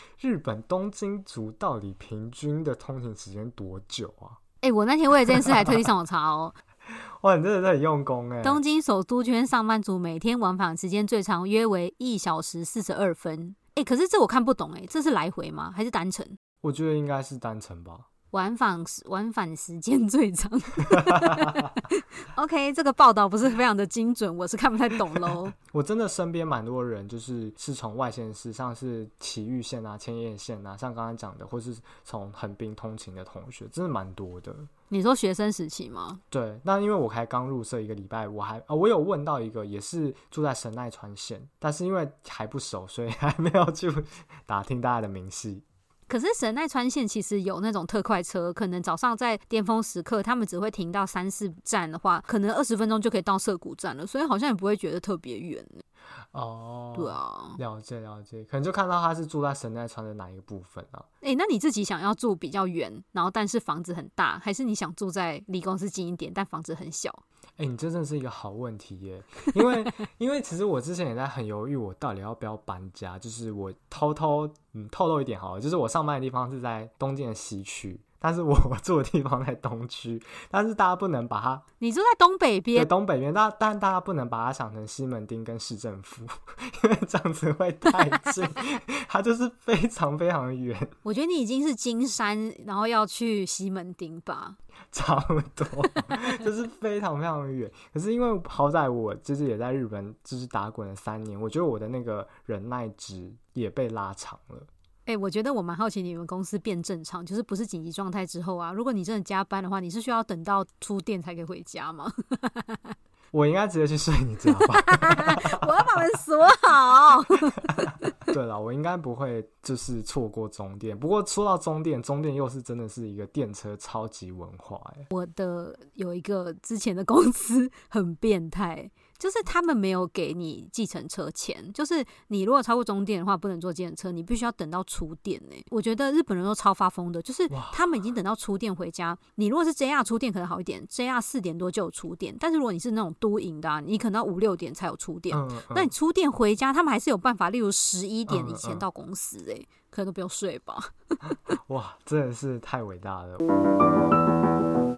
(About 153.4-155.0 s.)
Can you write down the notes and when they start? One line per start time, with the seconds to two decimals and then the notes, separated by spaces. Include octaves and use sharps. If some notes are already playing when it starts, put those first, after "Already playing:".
Already playing: E3
153.49 G2
153.64 G2
153.80 E2 D6
153.96 E2
154.11 E2 E6
154.27 E2
154.43 E2
154.59 E2
154.75 B2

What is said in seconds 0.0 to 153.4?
日本东京族到底平均的通勤时间多久啊？哎、欸，我那天为了这件事还特地上网查哦。哇，你真的是很用功哎！东京首都圈上班族每天往返时间最长约为一小时四十二分。哎、欸，可是这我看不懂哎，这是来回吗？还是单程？我觉得应该是单程吧。往返往返时间最长。OK，这个报道不是非常的精准，我是看不太懂喽。我真的身边蛮多人，就是是从外县市，像是埼玉县啊、千叶县啊，像刚刚讲的，或是从横滨通勤的同学，真的蛮多的。你说学生时期吗？对，那因为我还刚入社一个礼拜，我还啊、哦，我有问到一个也是住在神奈川县，但是因为还不熟，所以还没有去打听大家的明细。可是神奈川县其实有那种特快车，可能早上在巅峰时刻，他们只会停到三四站的话，可能二十分钟就可以到涩谷站了，所以好像也不会觉得特别远。哦，对啊，了解了解，可能就看到他是住在神奈川的哪一个部分啊？哎、欸，那你自己想要住比较远，然后但是房子很大，还是你想住在离公司近一点，但房子很小？哎、欸，你这真的是一个好问题耶，因为因为其实我之前也在很犹豫，我到底要不要搬家。就是我偷偷嗯透露一点好了，就是我上班的地方是在东京的西区。但是 我住的地方在东区，但是大家不能把它，你住在东北边，对，东北边，但但大家不能把它想成西门町跟市政府，因为这样子会太近，它就是非常非常远。我觉得你已经是金山，然后要去西门町吧，差不多，就是非常非常远。可是因为好歹我就是也在日本就是打滚了三年，我觉得我的那个忍耐值也被拉长了。哎、欸，我觉得我蛮好奇你们公司变正常，就是不是紧急状态之后啊？如果你真的加班的话，你是需要等到出店才可以回家吗？我应该直接去睡你知道吧。我要把门锁好。对了，我应该不会就是错过终点。不过说到终点，终点又是真的是一个电车超级文化哎。我的有一个之前的公司很变态，就是他们没有给你计程车钱，就是你如果超过终点的话，不能坐计程车，你必须要等到出电呢。我觉得日本人都超发疯的，就是他们已经等到出电回家。你如果是 JR 出电可能好一点，JR 四点多就有出电，但是如果你是那种都营的啊，你可能要五六点才有出电。嗯嗯、那你出电回家，他们还是有办法，例如十一。一点以前到公司哎、欸，嗯嗯、可能都不用睡吧。哇，真的是太伟大了！